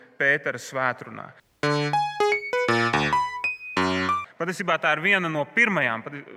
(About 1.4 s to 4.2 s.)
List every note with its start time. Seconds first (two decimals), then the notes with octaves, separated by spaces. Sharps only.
1.63 D3
1.93 G#5
2.20 G#4
2.32 C#7
2.53 B4
2.68 A#2
2.93 D2
3.13 B5
3.44 D#7
3.77 F#2
4.09 D6